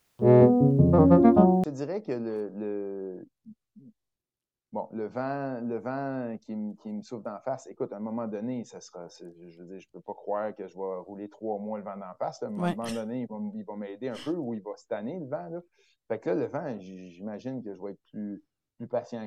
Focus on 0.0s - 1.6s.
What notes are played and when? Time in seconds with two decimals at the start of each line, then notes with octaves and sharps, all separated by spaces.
0.22 B2 G#3
0.41 B3
0.60 C#3
0.79 F2
0.93 F3
0.98 D#3 C#4
1.10 F3
1.18 F4
1.24 A#3
1.36 F#3 G#3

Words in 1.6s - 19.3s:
te dirais que le, bon, le vent, le vent qui, me souffle d'en face, écoute, à un moment donné, ça sera, je veux dire, je peux pas croire que je vais rouler trois mois le vent d'en face. À un moment donné, il va, m'aider un peu ou il va se tanner, le vent. Là. Fait que là, le vent, j'imagine que je vais être plus, plus patient